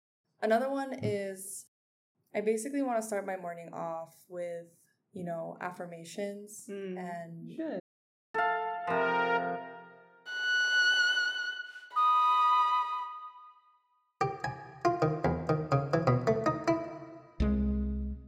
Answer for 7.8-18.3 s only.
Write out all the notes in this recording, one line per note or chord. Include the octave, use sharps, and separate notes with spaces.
A4 F5
C3 F3 A#4
F#6
B5 D#6
G4
G#5
F4
D#3
E2
D#3
C#3
E3
B2
A3
D#4
E4
C2 G#3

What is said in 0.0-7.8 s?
Another one is I basically want to start my morning off with, you know, affirmations Mm, and should.